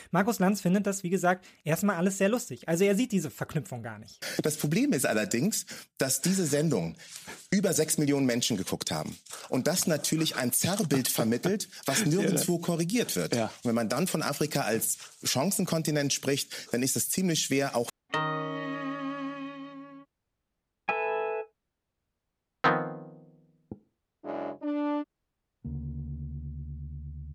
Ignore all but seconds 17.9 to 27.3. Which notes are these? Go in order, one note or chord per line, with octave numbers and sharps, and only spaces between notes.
D#3 C#4 D#5
A4 B4 E5 G#5
D#3 F3 B3 C4
F#2 C#3 G#3 D4 E4
D4
D2 C#3 A#3